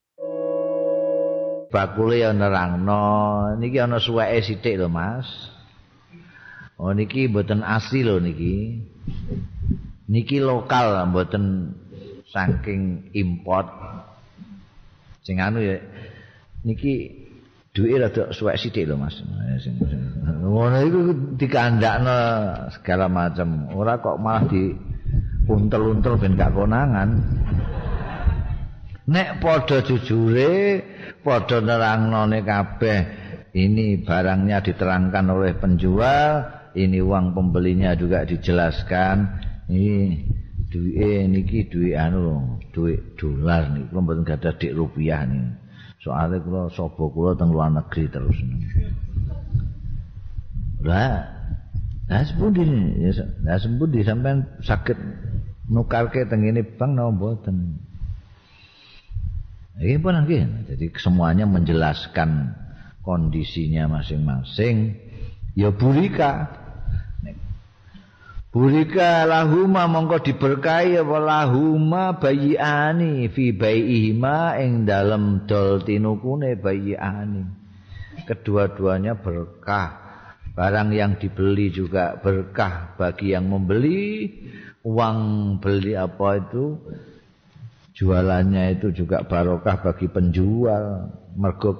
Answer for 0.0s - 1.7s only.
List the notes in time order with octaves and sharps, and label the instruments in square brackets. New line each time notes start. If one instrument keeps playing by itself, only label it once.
[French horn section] E3 D#4 B4 C#5